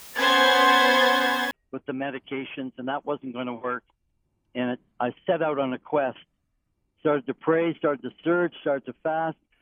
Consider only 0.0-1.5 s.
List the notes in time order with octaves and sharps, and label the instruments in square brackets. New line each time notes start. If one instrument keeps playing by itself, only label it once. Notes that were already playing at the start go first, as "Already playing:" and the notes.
[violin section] B3 C#4 C5 G#6 A6